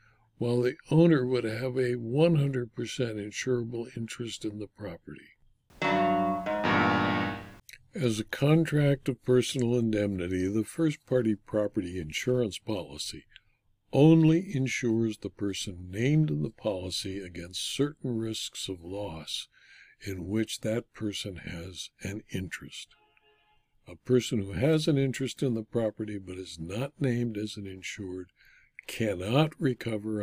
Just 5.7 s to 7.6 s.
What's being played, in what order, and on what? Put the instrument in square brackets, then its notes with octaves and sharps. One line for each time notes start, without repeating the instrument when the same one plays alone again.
[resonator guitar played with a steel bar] G2 F#3
G#2
[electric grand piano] E2 G2 A#2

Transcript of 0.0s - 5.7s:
while the owner would have a 100% insurable interest in the property.